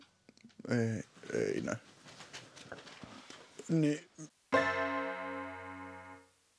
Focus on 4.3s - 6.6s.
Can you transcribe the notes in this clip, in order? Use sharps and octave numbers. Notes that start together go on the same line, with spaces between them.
F#2 C5 E5 A6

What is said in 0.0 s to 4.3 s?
Ei, ei näin. Niin,